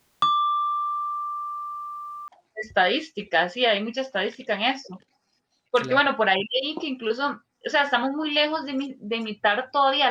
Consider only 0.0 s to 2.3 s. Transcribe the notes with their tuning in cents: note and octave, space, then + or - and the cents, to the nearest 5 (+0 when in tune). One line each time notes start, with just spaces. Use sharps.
D6 +5